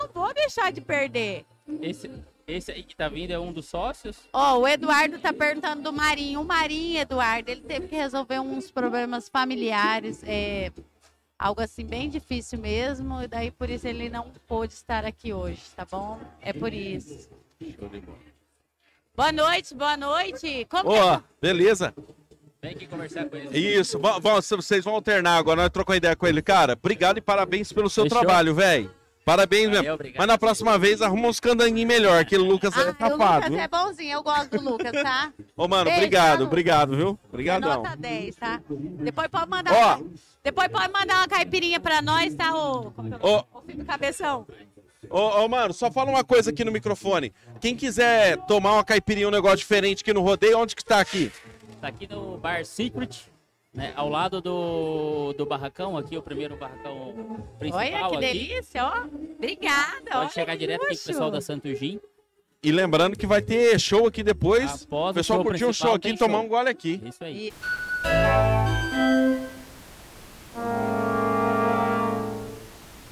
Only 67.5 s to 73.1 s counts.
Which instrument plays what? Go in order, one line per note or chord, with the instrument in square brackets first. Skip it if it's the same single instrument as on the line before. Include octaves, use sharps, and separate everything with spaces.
[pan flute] F#6
[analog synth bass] A1 [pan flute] C#5 [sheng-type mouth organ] E5 B5
[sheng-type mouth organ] A3 A4 [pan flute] G5
[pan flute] E4 [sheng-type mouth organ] G6
[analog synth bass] C4 [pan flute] E5
[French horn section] A2 G#3 C#4 [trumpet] A#3